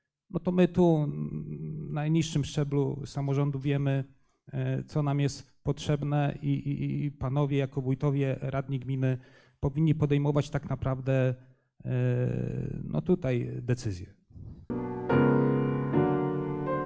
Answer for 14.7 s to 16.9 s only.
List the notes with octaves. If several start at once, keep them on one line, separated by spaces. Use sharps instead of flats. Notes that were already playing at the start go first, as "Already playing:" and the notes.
Already playing: B2 F#3 A#3 D4 B4
C#3 F3 G#3 B3 A#4
D3 F#3 A#3 D4
C5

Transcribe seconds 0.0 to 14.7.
no to my tu na najniższym szczeblu samorządu wiemy, e, co nam jest potrzebne i, i, i panowie jako wójtowie, radni gminy powinni podejmować tak naprawdę no tutaj decyzje.